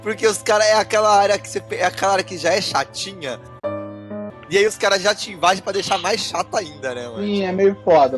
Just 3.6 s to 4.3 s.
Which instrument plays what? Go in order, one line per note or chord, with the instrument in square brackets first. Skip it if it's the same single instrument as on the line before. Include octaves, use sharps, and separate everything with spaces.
[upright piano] G#2 D5
G#3